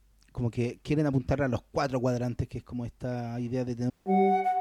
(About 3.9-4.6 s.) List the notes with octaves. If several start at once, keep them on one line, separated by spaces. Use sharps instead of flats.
G3 F#5
F#5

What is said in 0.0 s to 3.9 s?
Como que quieren apuntar a los cuatro cuadrantes, que es como esta idea de tener